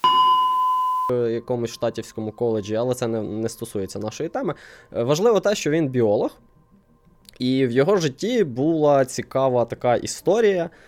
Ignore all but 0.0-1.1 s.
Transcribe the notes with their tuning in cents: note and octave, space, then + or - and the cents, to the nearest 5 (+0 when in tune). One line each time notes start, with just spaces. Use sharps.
B5 +45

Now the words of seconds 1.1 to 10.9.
якомусь штатівському коледжі, але це не, не стосується нашої теми. Е, важливо те, що він біолог. І в його житті була цікава така історія,